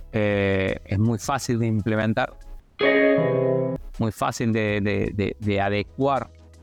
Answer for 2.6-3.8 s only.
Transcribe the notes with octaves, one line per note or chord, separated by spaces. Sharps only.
C#4 G#4 C#5 D#5
C3 E3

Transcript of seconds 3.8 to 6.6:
muy fácil de, de adecuar